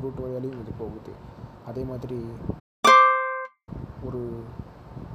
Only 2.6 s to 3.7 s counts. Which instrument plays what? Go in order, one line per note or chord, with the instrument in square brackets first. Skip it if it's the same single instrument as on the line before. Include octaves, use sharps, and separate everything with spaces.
[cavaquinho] C5 D6